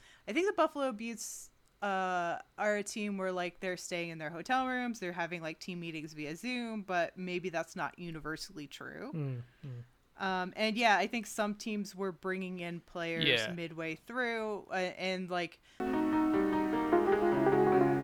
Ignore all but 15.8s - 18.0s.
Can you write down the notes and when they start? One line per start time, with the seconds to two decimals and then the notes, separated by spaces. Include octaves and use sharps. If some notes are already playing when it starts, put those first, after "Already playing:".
Already playing: A3 C4 F#4
15.93 D#4
16.13 D#4
16.34 G3
16.53 D#4
16.73 A#3
16.92 G#3 F4
17.07 G#3 G4
17.22 F4
17.32 C#3 E4
17.47 G4
17.52 G#3 F#4
17.67 F#4
17.72 C#3
17.81 F4